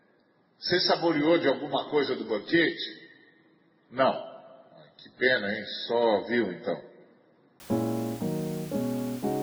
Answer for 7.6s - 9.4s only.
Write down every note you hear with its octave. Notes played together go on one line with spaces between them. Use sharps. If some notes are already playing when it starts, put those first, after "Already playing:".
A#2 G#3 C#4 E4
D#3 F#3 A#3 D#4
B2 G#3 C#4
C#3 G#3 D#4 F#4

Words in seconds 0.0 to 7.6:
Você saboreou de alguma coisa do banquete? Não. Que pena, hein? Só viu então.